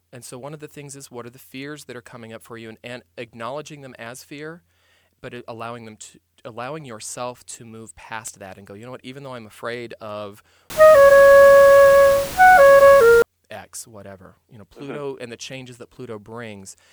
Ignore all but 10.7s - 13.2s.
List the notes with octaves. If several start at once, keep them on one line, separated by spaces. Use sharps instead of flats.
D#5
C#5
C#5
F#5
C#5
C#5
A#4